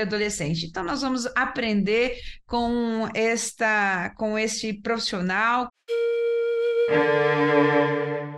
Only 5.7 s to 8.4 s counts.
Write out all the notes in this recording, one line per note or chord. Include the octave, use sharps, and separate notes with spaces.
A#4
D3